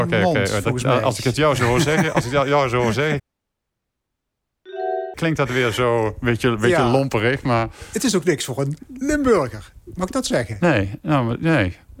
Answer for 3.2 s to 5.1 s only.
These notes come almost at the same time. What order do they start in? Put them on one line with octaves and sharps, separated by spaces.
F#4 G4 E5 F#5 A#4